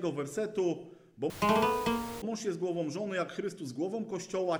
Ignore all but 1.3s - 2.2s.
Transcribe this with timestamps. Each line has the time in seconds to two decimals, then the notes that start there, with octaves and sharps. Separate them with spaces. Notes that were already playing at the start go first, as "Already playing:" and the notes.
1.42 G#3
1.49 A3
1.55 A#3
1.62 B3
1.86 A#3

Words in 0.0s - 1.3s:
wersetu. Bo